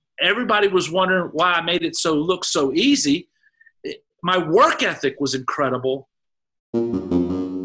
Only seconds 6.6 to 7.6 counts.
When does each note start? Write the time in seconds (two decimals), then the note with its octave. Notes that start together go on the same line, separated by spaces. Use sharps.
6.74 A#2
6.93 F#2
7.11 F2
7.29 F#2